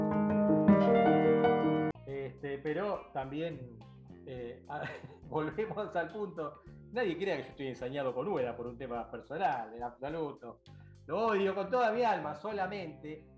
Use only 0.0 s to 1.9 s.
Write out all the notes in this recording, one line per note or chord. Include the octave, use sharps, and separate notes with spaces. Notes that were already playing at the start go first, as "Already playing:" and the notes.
Already playing: D#3 G#3 A5
G#3
G#3 D#5
D#3
G3 D#5
F5
A#3
F5
D#3 F#5
A#3
A#3 F#5
D#3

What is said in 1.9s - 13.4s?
Este, pero también eh, volvemos al punto. Nadie crea que yo estoy ensañado con Úbeda por un tema personal, en absoluto. Lo odio con toda mi alma, solamente.